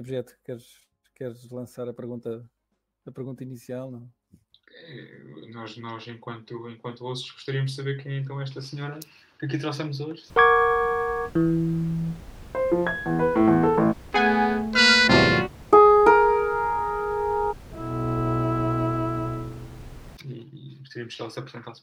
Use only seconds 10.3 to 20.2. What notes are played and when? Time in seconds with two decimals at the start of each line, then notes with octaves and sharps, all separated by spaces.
10.36 A#4 F#5 C#6 D6 G#6
11.35 E3
12.55 C5
12.72 F3
12.87 G#6
13.06 E2
13.19 B4
13.35 A2
13.48 E2
13.63 A4
13.78 A1
14.14 A3 B3 G#4 F#5 G#5
14.75 A#3 B4 F6 F#6
15.09 E2 A2 C3 F#3 G3 F4 F#4
15.73 G#4
16.06 A#4
17.74 B1 E4